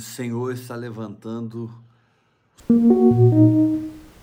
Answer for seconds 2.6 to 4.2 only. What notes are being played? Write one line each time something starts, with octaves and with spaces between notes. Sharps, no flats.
A#3
F#4
A#2
D#4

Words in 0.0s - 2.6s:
Senhor está levantando o